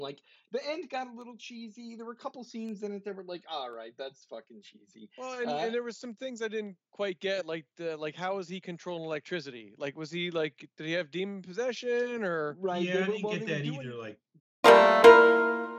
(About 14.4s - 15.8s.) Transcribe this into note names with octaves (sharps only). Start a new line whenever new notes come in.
G3 A3 A#3 F4
A#3 E4 F4 A#4